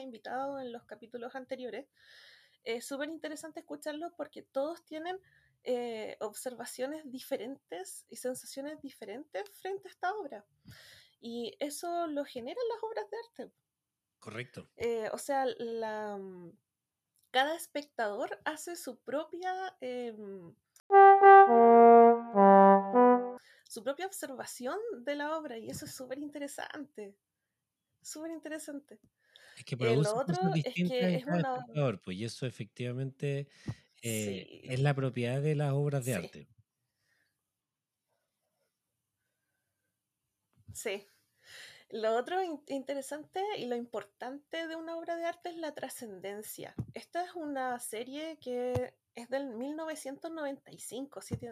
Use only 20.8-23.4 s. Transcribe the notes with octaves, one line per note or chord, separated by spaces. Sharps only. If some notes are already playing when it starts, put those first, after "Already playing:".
G4
G4
A#3
G3
B3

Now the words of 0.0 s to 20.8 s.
e invitados en los capítulos anteriores. Es súper interesante escucharlos porque todos tienen eh, observaciones diferentes y sensaciones diferentes frente a esta obra. Y eso lo generan las obras de arte. Correcto. Eh, o sea, la, cada espectador hace su propia em,